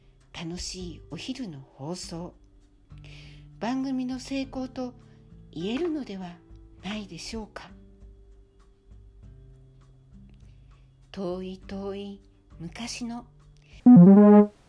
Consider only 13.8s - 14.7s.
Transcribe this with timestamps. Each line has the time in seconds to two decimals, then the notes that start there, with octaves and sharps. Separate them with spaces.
13.86 B3
13.96 F3
14.06 G3
14.16 G#3